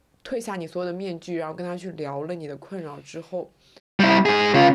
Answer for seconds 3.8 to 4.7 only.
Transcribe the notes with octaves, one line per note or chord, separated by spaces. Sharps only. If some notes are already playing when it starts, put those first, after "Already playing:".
G3 E4
G#2 G#4
C#3 F4